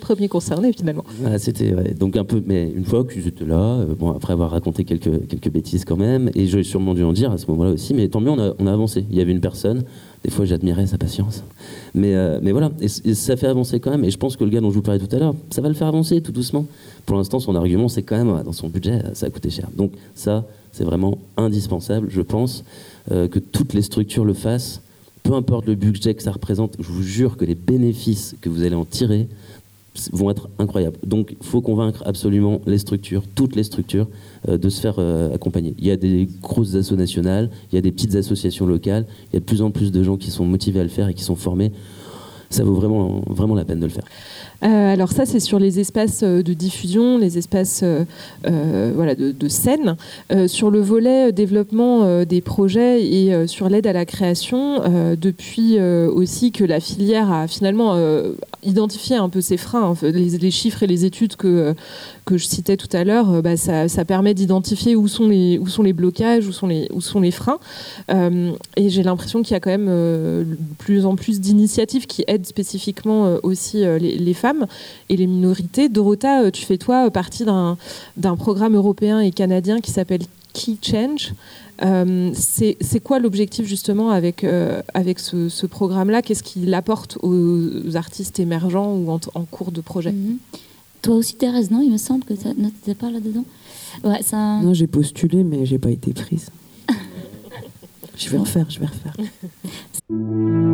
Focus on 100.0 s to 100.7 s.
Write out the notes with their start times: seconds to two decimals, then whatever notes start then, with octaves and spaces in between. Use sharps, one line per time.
100.09 A2 E4
100.28 E4
100.47 E3 E4